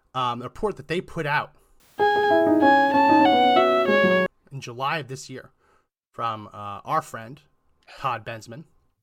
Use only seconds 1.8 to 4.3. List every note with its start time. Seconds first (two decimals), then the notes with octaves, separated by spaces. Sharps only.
1.99 G#4 G#5
2.16 G#4
2.30 E4
2.47 D#4
2.62 C#4 G#5
2.94 C#4 A5
3.09 D#4
3.21 C#4 F#5
3.32 B3
3.44 C#4
3.56 F#4 E5
3.88 G#3 C#5
4.03 F#3